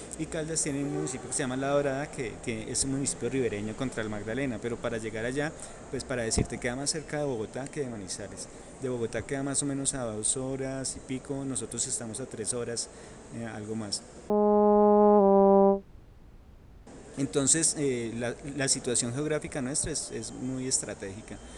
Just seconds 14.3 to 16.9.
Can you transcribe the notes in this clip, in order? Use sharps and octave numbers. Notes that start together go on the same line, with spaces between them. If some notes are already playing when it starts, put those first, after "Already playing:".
Already playing: G#3
G3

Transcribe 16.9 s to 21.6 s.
Entonces, eh, la, situación geográfica nuestra es, es, muy estratégica,